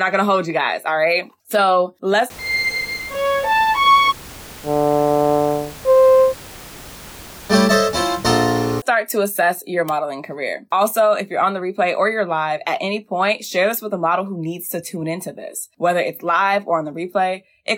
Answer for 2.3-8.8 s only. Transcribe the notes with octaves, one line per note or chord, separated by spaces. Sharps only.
C7
C#5
A5
C#6
D3
C5
G3 A3 E4 G4 C#5
A4 C5 C#5 D#5 E5 A5
C#4 E4 F4 C5
A#1 F4 A4 F#5 A#5 C6